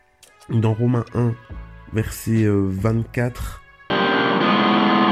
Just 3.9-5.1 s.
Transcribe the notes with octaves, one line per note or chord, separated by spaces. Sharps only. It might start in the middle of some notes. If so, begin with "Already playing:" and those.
Already playing: F3 A#3 D4 G4
A2 F3 G#3 B3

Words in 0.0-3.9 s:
Dans Romains 1, versets 24